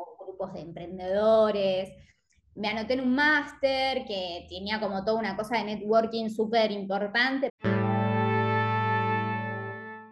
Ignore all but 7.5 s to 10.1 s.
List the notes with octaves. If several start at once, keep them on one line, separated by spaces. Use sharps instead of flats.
A2 G3 A3 A4